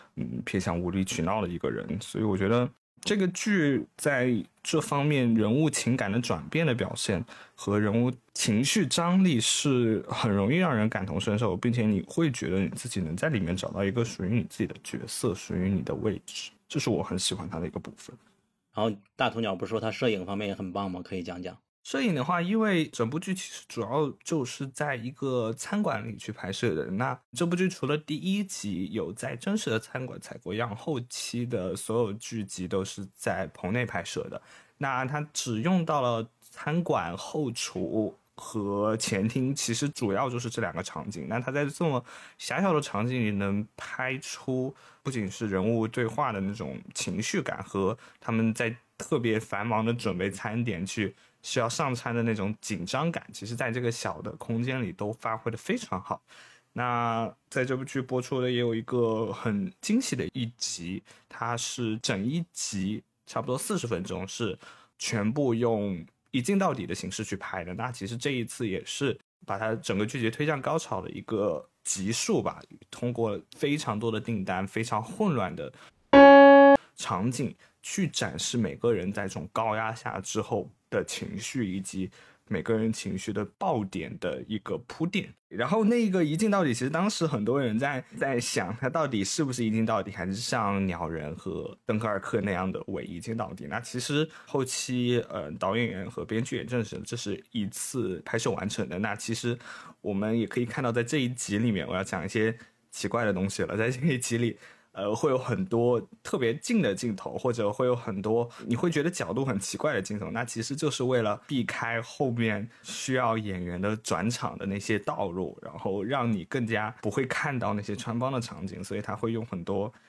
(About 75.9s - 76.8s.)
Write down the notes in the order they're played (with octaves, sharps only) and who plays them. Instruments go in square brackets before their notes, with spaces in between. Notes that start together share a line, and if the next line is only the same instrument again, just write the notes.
[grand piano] C#4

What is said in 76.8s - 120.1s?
场景去展示每个人在这种高压下之后。的情绪以及每个人情绪的爆点的一个铺垫。然后那个一镜到底，其实当时很多人在在想，它到底是不是一镜到底，还是像鸟人和登格尔克那样的伪一镜到底？那其实后期呃导演员和编剧也证实了，这是一次拍摄完成的。那其实我们也可以看到，在这一集里面，我要讲一些奇怪的东西了，在这一集里。呃，会有很多特别近的镜头，或者会有很多你会觉得角度很奇怪的镜头，那其实就是为了避开后面需要演员的转场的那些道路，然后让你更加不会看到那些穿帮的场景，所以他会用很多